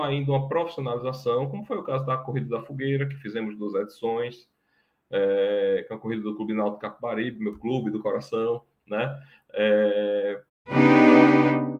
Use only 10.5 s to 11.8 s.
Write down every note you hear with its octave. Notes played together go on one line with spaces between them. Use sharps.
C#3 B3 D4 D#4 G4 B4